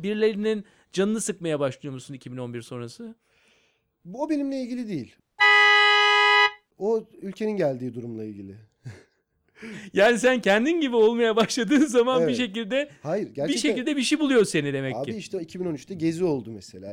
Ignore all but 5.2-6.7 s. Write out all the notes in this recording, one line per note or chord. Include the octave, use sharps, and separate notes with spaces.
G#4 B5